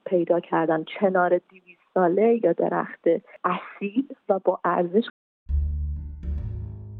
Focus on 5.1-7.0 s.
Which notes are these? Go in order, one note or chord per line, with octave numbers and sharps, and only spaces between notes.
D2
D4
D2
G#1